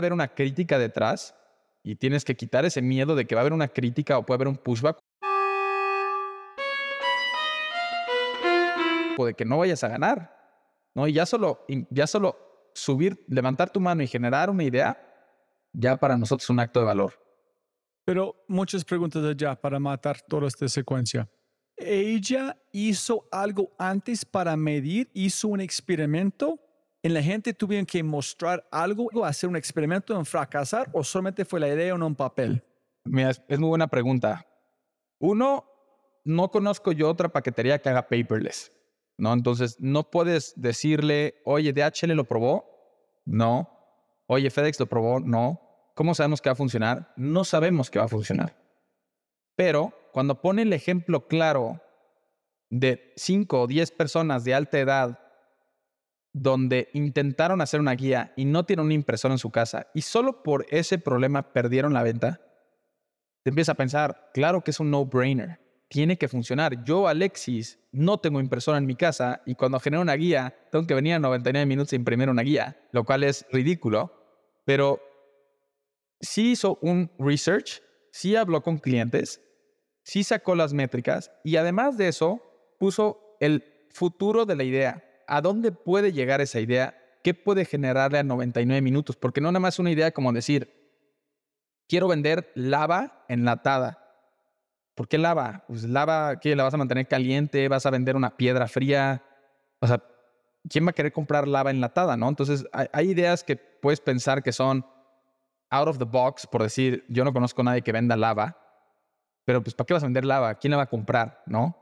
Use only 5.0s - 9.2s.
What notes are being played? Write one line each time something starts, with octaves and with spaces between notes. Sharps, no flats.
G4 G#5 A5
C#5
B5
D#5
F5
B4
F4
E4